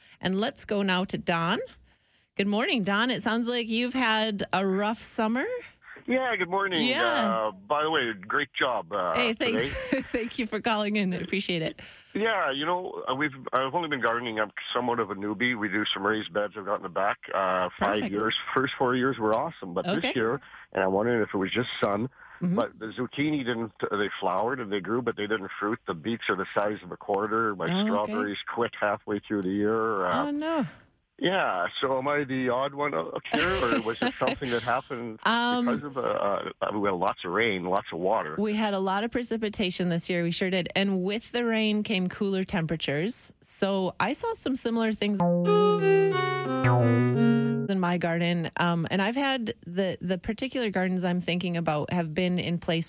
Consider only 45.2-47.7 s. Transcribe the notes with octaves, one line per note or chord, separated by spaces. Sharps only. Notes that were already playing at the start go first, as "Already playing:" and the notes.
Already playing: F3
G#4
F#3
F3
E3 G4
C#3 F#4
C3 C4
B2
A#2 B3
B2
C#3 A#3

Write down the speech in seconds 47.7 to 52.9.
in my garden. Um, and I've had the, the particular gardens I'm thinking about have been in place